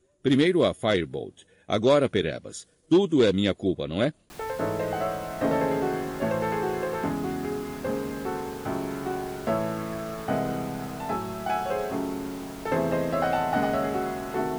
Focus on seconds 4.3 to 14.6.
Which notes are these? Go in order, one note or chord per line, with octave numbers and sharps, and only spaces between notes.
A4
C5
G#2 E3 A3 A4 C#5
C5 D#5
F#5
C#5 E5
D#2 C#3 E3 A3 C5 D#5
A4 C#5
G#4 C5
G#4
F#4
A2 E3 A3 C#5
C5
A4
G#4
F#4
C5
A4
E2 C#3 G#3 G#4
F#4
G#4
D#2 C#3 G#3 G#4 C5
F#4 A4
C#2 C#3 F#3 A3
F#4
A2 E3 A3 C#5 E5
C2 C3 E3 G#3 D#5 F#5
A5
A2 F#3 A3 E5 G#5
F#5
E5 G#5
C#5
G#4 C5
C#2 C#3 F#3 A3
A4
E2 C3 E3 A3 G#4 C5
C5 D#5
C#5 E5
D#5 F#5
F#5 A5
D#2 C#3 G#3 D#5 F#5
D#5 F#5
C#5 E5
G#4
F#4
C3 D#3 A3 F#4 A4